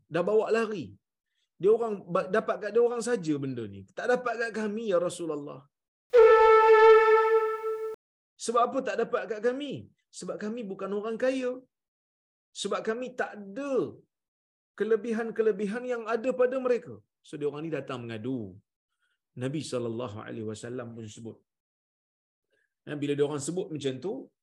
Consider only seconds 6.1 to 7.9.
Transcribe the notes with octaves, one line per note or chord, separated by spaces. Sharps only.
B4
A4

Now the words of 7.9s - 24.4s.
Sebab apa tak dapat kat kami? Sebab kami bukan orang kaya. Sebab kami tak ada kelebihan-kelebihan yang ada pada mereka so dia orang ni datang mengadu Nabi sallallahu alaihi wasallam pun sebut bila dia orang sebut macam tu